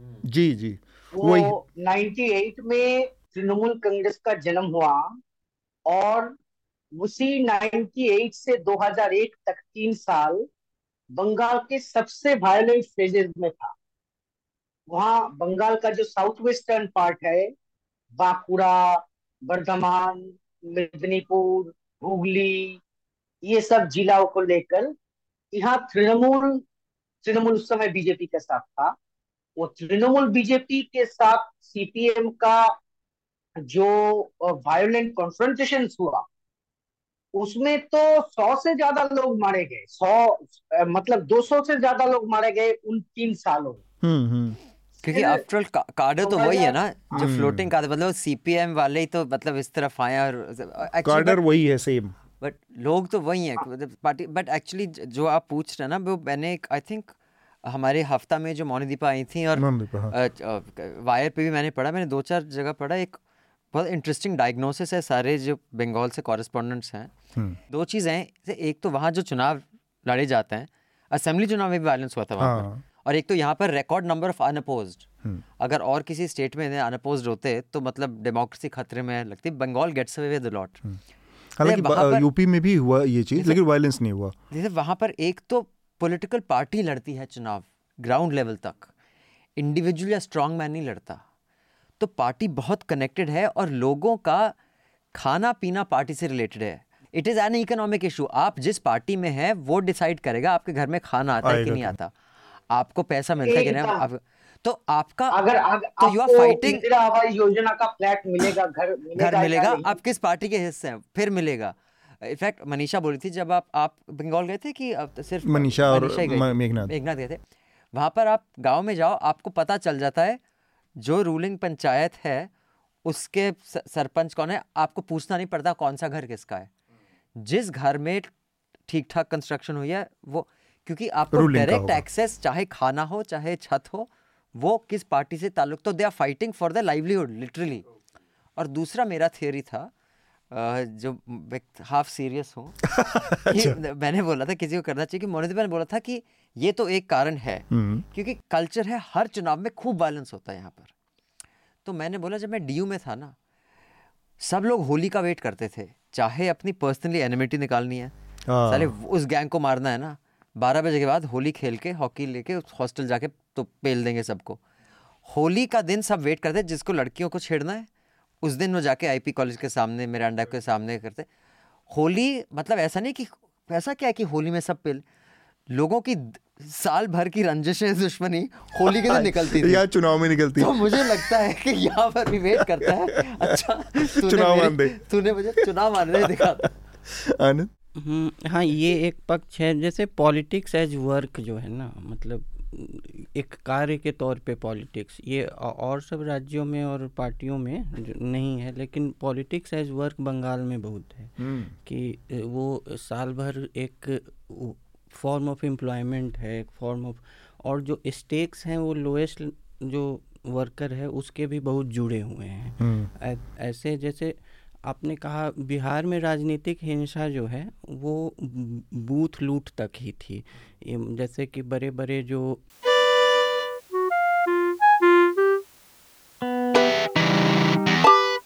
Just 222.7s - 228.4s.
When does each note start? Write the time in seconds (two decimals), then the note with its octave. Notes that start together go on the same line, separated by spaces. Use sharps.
222.83 B4 D5
223.92 F#4
224.11 F5
224.47 F4
224.81 G#5
225.02 F4
225.37 G4
226.42 B3
226.75 G4 G#4 B4 E5
227.16 C#3 E3 G3 D#4
227.87 E2
228.04 G4 B4 A5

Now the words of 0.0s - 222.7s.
जी जी। वो नाइन्टी एट में तृणमूल कांग्रेस का जन्म हुआ और उसी 98 से 2001 तक तीन साल बंगाल के सबसे वायलेंट फेजेस में था। वहाँ बंगाल का जो साउथ वेस्टर्न पार्ट है बांकुड़ा बर्धमान, मेदिनीपुर, हुगली, ये सब जिलाओं को लेकर यहाँ तृणमूल तृणमूल उस समय बीजेपी के साथ था। वो तृणमूल बीजेपी के साथ सीपीएम का जो वायोलेंट कॉन्फ्रंटेशन हुआ उसमें तो सौ से ज़्यादा लोग मारे गए। सौ मतलब दो सौ से ज़्यादा लोग मारे गए उन तीन सालों में। क्योंकि आफ्टर ऑल कार्डर तो वही है ना जो फ्लोटिंग कार्डर मतलब सीपीएम वाले ही तो मतलब इस तरफ़ आए और कार्डर वही है सेम बट लोग तो वही हैं मतलब पार्टी बट एक्चुअली जो आप पूछ रहे हैं ना वो मैंने एक आई थिंक हमारे हफ़्ता में जो मोनिदीपा आई थी और वायर पे भी मैंने पढ़ा मैंने दो चार जगह पढ़ा एक बहुत इंटरेस्टिंग डायग्नोसिस है सारे जो बंगाल से कॉरेस्पॉन्डेंट्स हैं। दो चीज़ें हैं एक तो वहाँ जो चुनाव लड़े जाते हैं असेंबली चुनाव में भी वायलेंस हुआ था वहाँ हाँ. पर और एक तो यहाँ पर रिकॉर्ड नंबर ऑफ़ अनअपोज अगर और किसी स्टेट में अनअपोज होते तो मतलब डेमोक्रेसी खतरे में लगती Bengal gets away with lot हालाँकि यूपी में भी हुआ ये चीज़ लेकिन वायलेंस नहीं हुआ। जैसे वहाँ पर एक तो पॉलिटिकल पार्टी लड़ती है चुनाव ग्राउंड लेवल तक। इंडिविजुअल या स्ट्रांग मैन नहीं लड़ता। तो पार्टी बहुत कनेक्टेड है और लोगों का खाना पीना पार्टी से रिलेटेड है। It is an economic issue आप जिस पार्टी में हैं वो डिसाइड करेगा आपके घर में खाना आता है कि नहीं आता। आपको पैसा मिलता है कि नहीं? आप, तो आपका अगर अगर तो fighting- इंदिरा आवास योजना का फ्लैट मिलेगा घर मिलेगा घर मिलेगा। आप किस पार्टी के हिस्से हैं? फिर मिलेगा। इनफैक्ट मनीषा बोली थी जब आप आप बंगाल गए थे कि अब तो सिर्फ़ मनीषा और। मेघनाथ। मेघनाथ गए थे। वहाँ पर आप गाँव में जाओ आपको पता चल जाता है जो रूलिंग पंचायत है उसके सरपंच कौन है? आपको पूछना नहीं पड़ता कौन सा घर किसका है। जिस घर में ठीक ठाक कंस्ट्रक्शन हुई है वो क्योंकि आपको डायरेक्ट एक्सेस चाहे खाना हो चाहे छत हो वो किस पार्टी से ताल्लुक तो they are fighting for the livelihood literally और दूसरा मेरा थियोरी था जो हाफ़ सीरियस हूँ। मैंने बोला था किसी को करना चाहिए कि मोनित ने बोला था कि ये तो एक कारण है हम्म, क्योंकि कल्चर है हर चुनाव में खूब वायलेंस होता है यहाँ पर। तो मैंने बोला जब मैं डीयू में था ना सब लोग होली का वेट करते थे चाहे अपनी पर्सनली एनिमिटी निकालनी है। हाँ। साले उस गैंग को मारना है ना बारह बजे के बाद होली खेल के हॉकी लेके हॉस्टल जाके तो पेल देंगे सबको। होली का दिन सब वेट करते जिसको लड़कियों को छेड़ना है उस दिन वो जाके आईपी कॉलेज के सामने मिरांडा के सामने करते। होली मतलब ऐसा नहीं कि ऐसा क्या है कि होली में सब पेल लोगों की साल भर की रंजिशें दुश्मनी होली के दिन निकलती थी। या चुनाव में निकलती तो मुझे लगता है कि यहाँ पर भी वेट करता है। अच्छा चुनाव मान दे। तूने मुझे चुनाव मानने दिखा। आनंद? हम्म, हाँ ये एक पक्ष है जैसे पॉलिटिक्स एज वर्क जो है ना मतलब एक कार्य के तौर पे पॉलिटिक्स ये और सब राज्यों में और पार्टियों में नहीं है लेकिन पॉलिटिक्स एज वर्क बंगाल में बहुत है। कि वो साल भर एक फॉर्म ऑफ़ एम्प्लॉयमेंट है एक फॉर्म ऑफ़ और जो स्टेक्स हैं वो लोएस्ट जो वर्कर है उसके भी बहुत जुड़े हुए हैं। हम्म, ऐसे जैसे आपने कहा बिहार में राजनीतिक हिंसा जो है वो बूथ लूट तक ही थी। जैसे कि बड़े बड़े जो